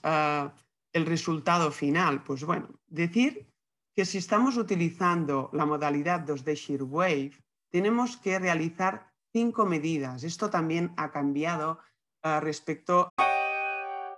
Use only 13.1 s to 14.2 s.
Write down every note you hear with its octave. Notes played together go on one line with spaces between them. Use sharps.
G4 C#5 D#5 F#5 G5 C#6 D#6 D#7